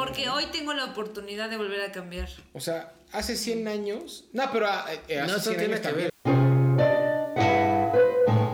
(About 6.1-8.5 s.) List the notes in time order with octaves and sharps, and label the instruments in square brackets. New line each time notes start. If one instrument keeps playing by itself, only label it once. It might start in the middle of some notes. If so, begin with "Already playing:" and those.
[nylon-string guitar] C3 C#4 F4 G#4 C5
D4 D5 D#5
G2 C#3 E4 G#4 E5 F#5
B4 C5
A2 D#3 G#3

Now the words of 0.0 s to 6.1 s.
Porque hoy tengo la oportunidad de volver a cambiar. O sea, hace 100 años. No, pero ah, eh, hace No, eso 100 tiene años que también.